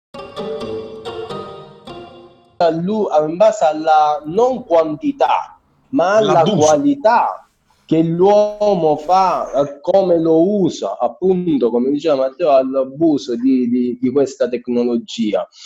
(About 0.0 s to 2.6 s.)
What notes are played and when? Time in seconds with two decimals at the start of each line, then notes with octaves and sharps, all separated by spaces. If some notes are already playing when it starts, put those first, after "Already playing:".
0.14 C#4 G4
0.37 G3 A3 C4 G#4 D5
0.61 A2 C4 G4 D6
1.05 F4 F#4 A4 A#4 F#5
1.30 D#3 G3 D#4 D#5
1.87 C4 F4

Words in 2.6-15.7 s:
in base alla non quantità ma alla qualità che l'uomo fa, come lo usa, appunto, come diceva Matteo, all'abuso di, di, di, questa tecnologia.